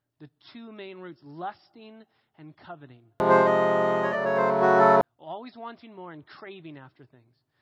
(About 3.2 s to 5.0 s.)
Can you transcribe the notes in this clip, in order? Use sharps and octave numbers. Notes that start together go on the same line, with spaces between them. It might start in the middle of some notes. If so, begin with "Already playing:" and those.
Already playing: C3 F3 G#3
C5
D#5
C#5
C#3 F#3 A3 D5
C#5
C5
F#4
A4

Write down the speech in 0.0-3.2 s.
The two main roots lusting and coveting,